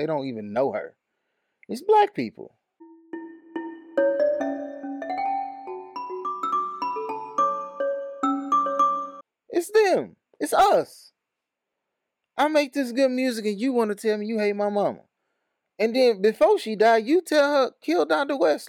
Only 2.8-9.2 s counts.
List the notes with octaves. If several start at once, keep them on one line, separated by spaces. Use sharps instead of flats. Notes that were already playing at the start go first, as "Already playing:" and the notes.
Already playing: E4
E4
E4
E4 C#5
D5
C#4 E5
C#4
E5
F#5
G5
C#4 A5
F#4 A5
B5
F#4
D6
E6
F#4 D6
B5
A4
A5
C#5 D6
C#5
C#4 E6
D6
C#5
D6